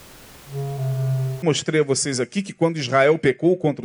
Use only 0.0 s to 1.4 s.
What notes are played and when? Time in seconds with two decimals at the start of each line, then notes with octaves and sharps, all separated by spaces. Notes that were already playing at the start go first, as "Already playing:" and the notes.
0.48 C#3
0.77 C3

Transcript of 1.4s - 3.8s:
mostrei a vocês aqui que quando Israel pecou contra